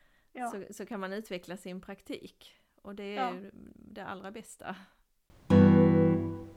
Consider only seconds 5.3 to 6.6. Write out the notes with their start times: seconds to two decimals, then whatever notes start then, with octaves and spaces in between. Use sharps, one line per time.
5.50 G2 E3 B3 F#4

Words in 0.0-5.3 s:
Ja. så, så kan man utveckla sin praktik. Och det är Ja. det allra bästa.